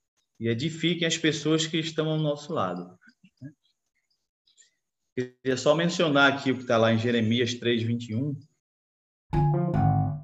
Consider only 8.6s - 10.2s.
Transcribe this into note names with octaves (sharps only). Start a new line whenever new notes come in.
D3 F4 G#5
F3
G#1 D3 F#5